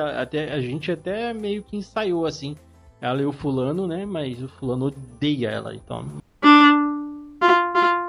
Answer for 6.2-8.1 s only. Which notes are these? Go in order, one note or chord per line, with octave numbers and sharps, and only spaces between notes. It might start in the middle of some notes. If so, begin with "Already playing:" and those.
D4
F4
F4